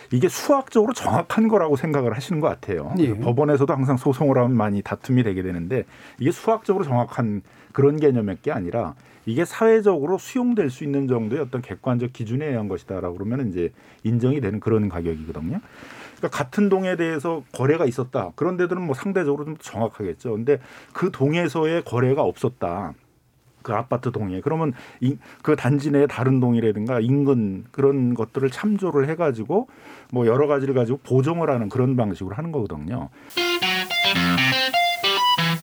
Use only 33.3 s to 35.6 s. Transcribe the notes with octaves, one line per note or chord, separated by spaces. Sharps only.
F4
F#3
F5
G3
F2
C3
C4
F5
G3
B5
E3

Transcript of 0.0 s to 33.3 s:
이게 수학적으로 정확한 거라고 생각을 하시는 것 같아요. 예. 법원에서도 항상 소송을 하면 많이 다툼이 되게 되는데 이게 수학적으로 정확한 그런 개념의 게 아니라 이게 사회적으로 수용될 수 있는 정도의 어떤 객관적 기준에 의한 것이다라고 그러면 이제 인정이 되는 그런 가격이거든요. 그러니까 같은 동에 대해서 거래가 있었다. 그런 데들은 뭐 상대적으로 좀 정확하겠죠. 근데 그 동에서의 거래가 없었다. 그 아파트 동에 그러면 이, 그 단지 내에 다른 동이라든가 인근 그런 것들을 참조를 해가지고 뭐 여러 가지를 가지고 보정을 하는 그런 방식으로 하는 거거든요.